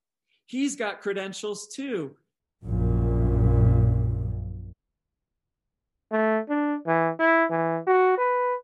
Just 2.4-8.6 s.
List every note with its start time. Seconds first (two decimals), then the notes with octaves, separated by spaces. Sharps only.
2.63 A#1 F#2 A#2
6.12 A3
6.49 D4
6.87 E3
7.19 E4
7.50 E3
7.87 F#4
8.18 B4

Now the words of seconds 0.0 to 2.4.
He's got credentials too.